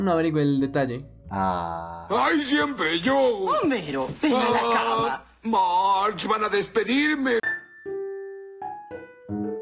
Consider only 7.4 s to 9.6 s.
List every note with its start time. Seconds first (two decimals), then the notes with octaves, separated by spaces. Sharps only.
7.43 A6
7.86 G4
8.62 G#5
8.91 B4
9.29 G#2
9.44 A4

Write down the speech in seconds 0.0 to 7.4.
no averigué el detalle. Ah. ¡Ay, siempre yo! Homero, ven a la cama. Marge, van a despedirme,